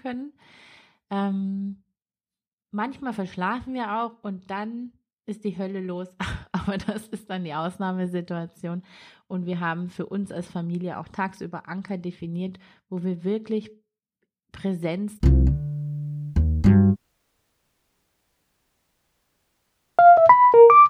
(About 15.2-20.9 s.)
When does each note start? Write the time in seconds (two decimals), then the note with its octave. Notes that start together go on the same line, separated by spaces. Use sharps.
15.23 C2 F3
15.47 D3
16.36 D#2
16.64 G2 F#3
19.99 F5
20.17 E5
20.29 B5
20.54 A#4
20.70 D6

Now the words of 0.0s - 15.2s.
können. Ähm, manchmal verschlafen wir auch und dann ist die Hölle los. Aber das ist dann die Ausnahmesituation. Und wir haben für uns als Familie auch tagsüber Anker definiert, wo wir wirklich Präsenz